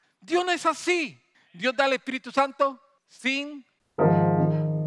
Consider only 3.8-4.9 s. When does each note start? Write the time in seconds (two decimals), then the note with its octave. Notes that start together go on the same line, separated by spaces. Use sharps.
3.98 G#2 D#3 F3
4.38 D#3